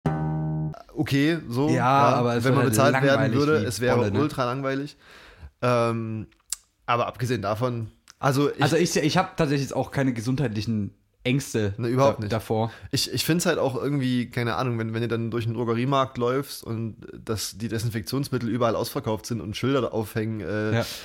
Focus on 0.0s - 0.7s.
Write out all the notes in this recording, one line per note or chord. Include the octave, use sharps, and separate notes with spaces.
D#2